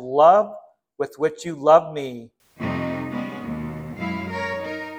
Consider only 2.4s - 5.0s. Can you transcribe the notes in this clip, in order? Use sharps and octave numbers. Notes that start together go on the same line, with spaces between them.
F2 C3 G3 A3 D#4
G3 G#3 B3 C#4
D#2 B2
F#2 G#3 E4 F5
A#4 C#5
D#4 A#4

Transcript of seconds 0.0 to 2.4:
love with which you love me